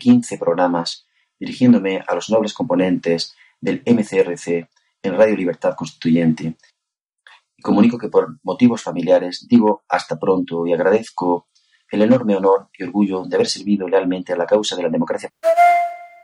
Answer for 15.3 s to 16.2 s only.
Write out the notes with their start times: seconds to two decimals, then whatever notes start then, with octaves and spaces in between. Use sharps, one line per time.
15.44 E5
15.56 F5